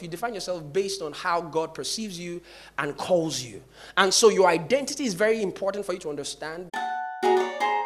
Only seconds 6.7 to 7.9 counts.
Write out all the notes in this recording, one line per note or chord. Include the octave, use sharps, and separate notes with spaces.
F#5 A5
F#4 G#4 D#5 A#5
C#5 D5
G#4 C5 A#5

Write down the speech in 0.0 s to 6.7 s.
You define yourself based on how God perceives you and calls you. And so your identity is very important for you to understand.